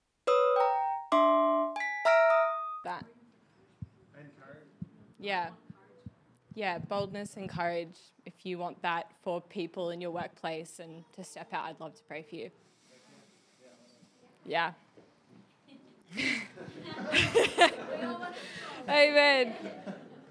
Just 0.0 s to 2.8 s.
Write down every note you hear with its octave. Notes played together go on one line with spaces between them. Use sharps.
B4 C#5 D#6 E6
G5 A#5
D4 E5 C6 D6
G#5 B6
E5 A#5 E6 F6 A#6 D7
D#6